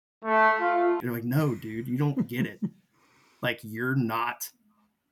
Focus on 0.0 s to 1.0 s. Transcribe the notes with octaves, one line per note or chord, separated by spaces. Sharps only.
A3
F4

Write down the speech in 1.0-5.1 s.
They're like, no, dude, you don't get it. like, you're not